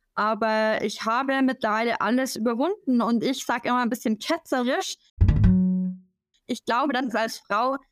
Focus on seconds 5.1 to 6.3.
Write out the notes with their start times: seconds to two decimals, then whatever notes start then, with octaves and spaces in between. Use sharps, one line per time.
5.21 G2
5.28 D3
5.36 G#2
5.44 F#3